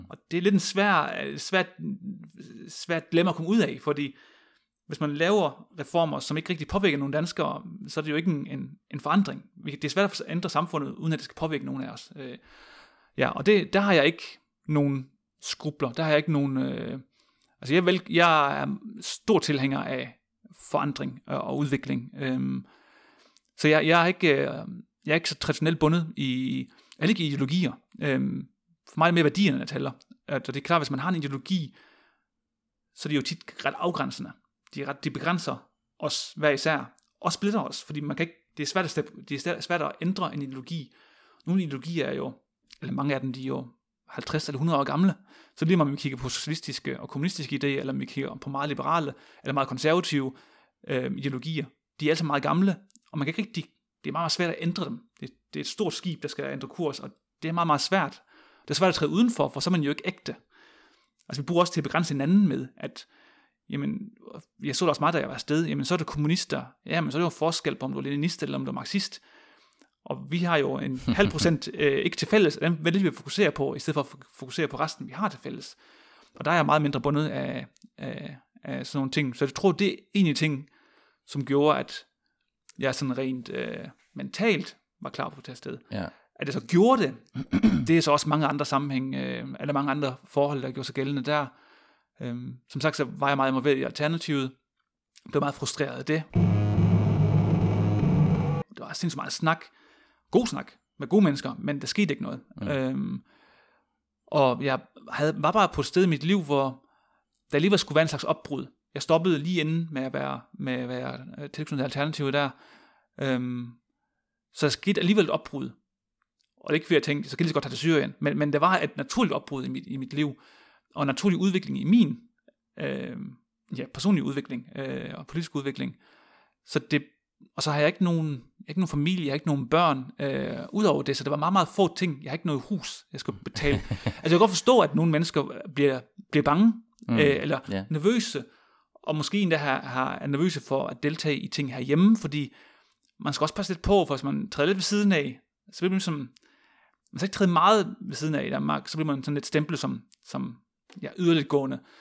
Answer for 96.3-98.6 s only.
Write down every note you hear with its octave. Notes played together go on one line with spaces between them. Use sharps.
G#2 D#3 F3
G#2 D#3 F3
E3 F#3
D3
G#2 D#3
D#3 F3
D#3 F3
G#2 E3 F#3
G2 D3 F3 G3
D#3 F3
D3 E3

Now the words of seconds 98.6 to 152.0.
Det var sindssygt meget snak. God snak med gode mennesker, men der skete ikke noget. Mm. Øhm, og jeg havde, var bare på et sted i mit liv, hvor der alligevel skulle være en slags opbrud. Jeg stoppede lige inden med at være, med at være øh, tilknyttet til Alternativet der. Øhm, så der skete alligevel et opbrud. Og det er ikke fordi jeg tænkte, så kan jeg lige så godt tage til Syrien. Men, men der var et naturligt opbrud i mit, i mit liv, og en naturlig udvikling i min øh, ja, personlig udvikling øh, og politisk udvikling. Så det, og så har jeg ikke nogen, ikke nogen familie, jeg har ikke nogen børn, øh, udover det, så det var meget, meget få ting. Jeg har ikke noget hus, jeg skal betale. altså jeg kan godt forstå, at nogle mennesker bliver, bliver bange, mm, øh, eller yeah. nervøse, og måske endda har, har, er nervøse for at deltage i ting herhjemme, fordi man skal også passe lidt på, for hvis man træder lidt ved siden af, så bliver man som, man skal ikke træde meget ved siden af i Danmark, så bliver man sådan lidt stemplet som, som ja, yderligt gående.